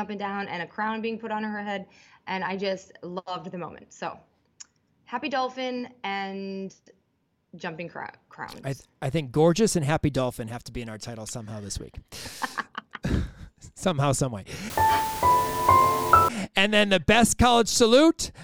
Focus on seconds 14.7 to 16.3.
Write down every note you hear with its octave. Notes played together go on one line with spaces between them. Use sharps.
A5
B5
C6
E6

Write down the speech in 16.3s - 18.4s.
And then the best college salute.